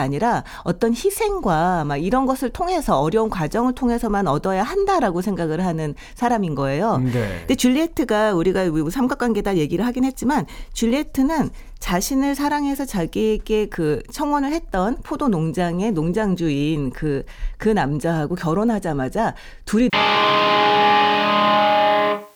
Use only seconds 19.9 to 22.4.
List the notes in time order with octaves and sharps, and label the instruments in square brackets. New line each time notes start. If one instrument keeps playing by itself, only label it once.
[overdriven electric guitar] G#3 D4